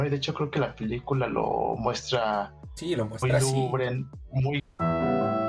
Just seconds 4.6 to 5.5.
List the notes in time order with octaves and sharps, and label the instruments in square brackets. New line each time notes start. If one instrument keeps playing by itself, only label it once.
[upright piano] E2 [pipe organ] E5
[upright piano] C#3 G3 B3
A2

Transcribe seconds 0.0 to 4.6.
Y de hecho creo que la película lo muestra, sí, lo muestra muy lubre, muy